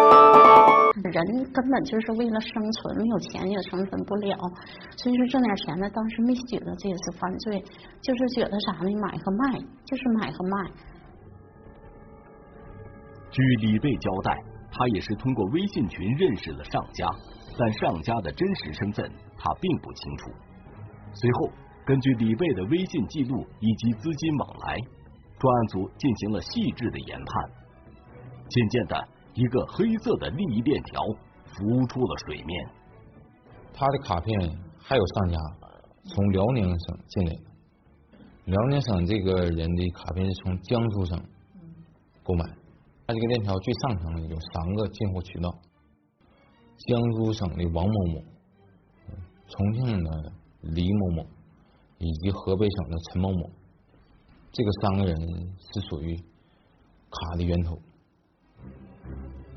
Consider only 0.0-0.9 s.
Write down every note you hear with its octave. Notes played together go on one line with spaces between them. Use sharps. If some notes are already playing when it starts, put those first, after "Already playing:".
Already playing: A3 D4 D6
E6
A3 D4 D6
C#6
D6
C#6